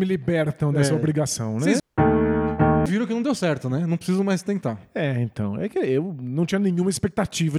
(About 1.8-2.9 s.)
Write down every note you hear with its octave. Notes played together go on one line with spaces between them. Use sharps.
D#2 D#3 A3
D#2 D#3 A3